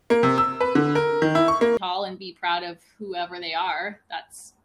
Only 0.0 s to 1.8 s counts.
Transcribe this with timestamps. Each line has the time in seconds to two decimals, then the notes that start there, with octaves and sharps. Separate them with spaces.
0.10 A#3
0.23 C3
0.38 E6
0.61 B4
0.75 D3
0.95 A#4
1.22 D#3
1.35 E4
1.48 C#6
1.61 A#3